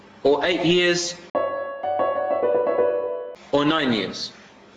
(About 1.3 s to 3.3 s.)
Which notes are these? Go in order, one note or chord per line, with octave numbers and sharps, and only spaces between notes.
C#5 E5
D5 F#5
C#5 E5
D5 F#5
C#5 E5
B4 D5
B4 D5
C#5 E5
B4 D5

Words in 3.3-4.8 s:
or nine years.